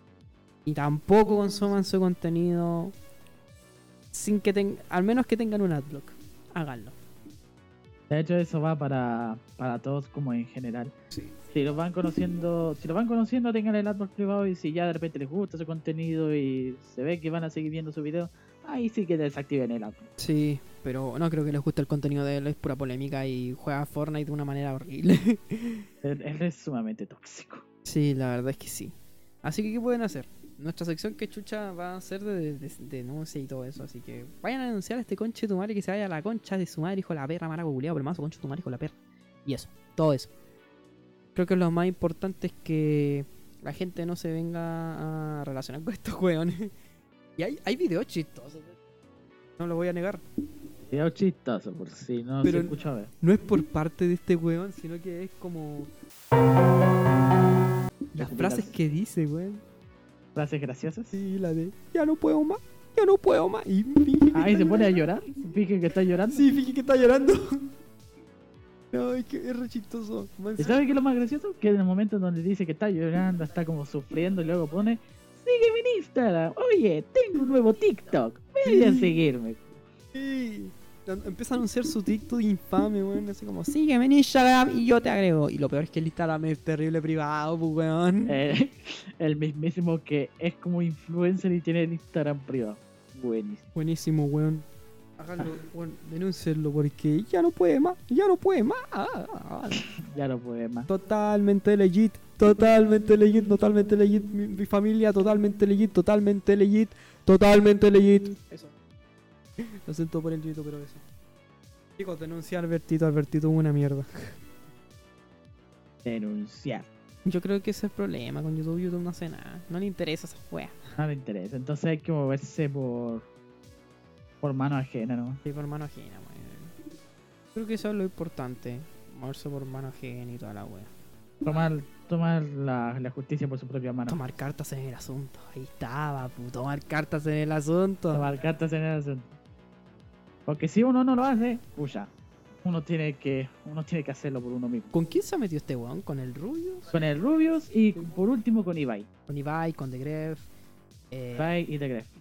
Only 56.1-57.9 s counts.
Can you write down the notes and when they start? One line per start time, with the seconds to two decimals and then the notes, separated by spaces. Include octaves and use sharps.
56.32 C3 A#4
56.57 F#3 C5
56.81 F#3 C#5
57.05 C3
57.31 F#3
57.56 F#3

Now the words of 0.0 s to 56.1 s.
Y tampoco consuman su contenido sin que tengan, al menos que tengan un adblock. Háganlo. De hecho, eso va para, para todos como en general. Si los van conociendo, si los van conociendo, tengan el adblock privado y si ya de repente les gusta su contenido y se ve que van a seguir viendo su video, ahí sí que desactiven el adblock. Sí, pero no creo que les guste el contenido de él, es pura polémica y juega Fortnite de una manera horrible. Él, él es sumamente tóxico. sí, la verdad es que sí. Así que, ¿qué pueden hacer? Nuestra sección que chucha va a ser de, de- de denuncia y todo eso, así que vayan a denunciar a este conche de tu madre que se vaya a la concha de su madre, hijo de la perra, maraco culiao, pero más concha de tu madre, hijo de la perra. Y eso, todo eso. Creo que lo más importante es que la gente no se venga a relacionar con estos weones. Y hay, hay videos chistosos, no lo voy a negar. Video chistoso, por si no Pero- se escucha a ver. No es por parte de este weón, sino que es como